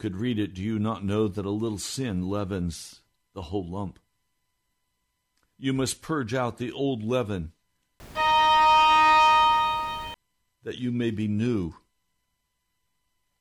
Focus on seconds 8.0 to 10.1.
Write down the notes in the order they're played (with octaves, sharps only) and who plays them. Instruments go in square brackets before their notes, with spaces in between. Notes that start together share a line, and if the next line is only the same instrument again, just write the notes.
[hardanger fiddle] D#5 A#5